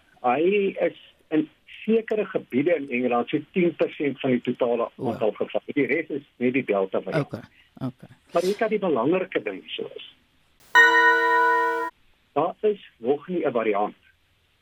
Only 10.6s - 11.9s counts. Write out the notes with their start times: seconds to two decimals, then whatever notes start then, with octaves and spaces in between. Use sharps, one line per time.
10.75 E4 A#4 B5 F#6 A#6